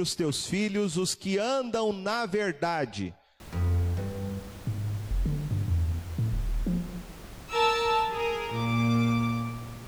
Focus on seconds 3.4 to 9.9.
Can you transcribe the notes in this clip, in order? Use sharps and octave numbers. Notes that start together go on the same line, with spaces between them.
F2
G2
G#2
F1
D3
G2
E2
A2
D#1
F3
A#4 A5 E6
G#4 A#4
A#2 D6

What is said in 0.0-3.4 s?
os teus filhos os que andam na verdade,